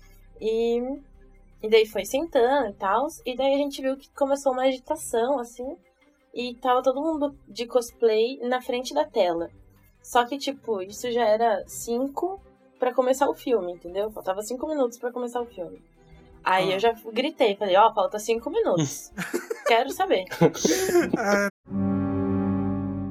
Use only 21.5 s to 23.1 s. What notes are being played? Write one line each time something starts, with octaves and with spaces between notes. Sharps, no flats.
F#1 G2 G3 C#4